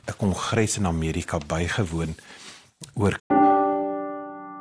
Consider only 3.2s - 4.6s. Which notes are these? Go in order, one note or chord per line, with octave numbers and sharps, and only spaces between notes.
D4 G4